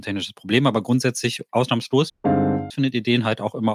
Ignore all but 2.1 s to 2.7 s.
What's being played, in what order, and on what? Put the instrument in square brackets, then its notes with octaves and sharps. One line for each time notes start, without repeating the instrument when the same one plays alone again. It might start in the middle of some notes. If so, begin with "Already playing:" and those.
[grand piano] G2 D3 G#3 C4 D#4 F5